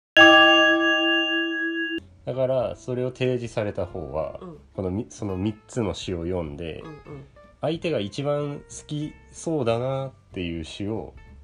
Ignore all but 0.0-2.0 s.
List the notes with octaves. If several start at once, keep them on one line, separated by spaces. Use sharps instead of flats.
E4 D#5 G5 D6 G#6 F7